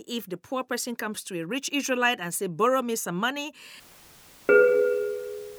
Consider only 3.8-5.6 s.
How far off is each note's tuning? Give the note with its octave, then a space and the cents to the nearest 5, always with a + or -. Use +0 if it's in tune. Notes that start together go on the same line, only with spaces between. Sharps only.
G#4 +0 B4 +0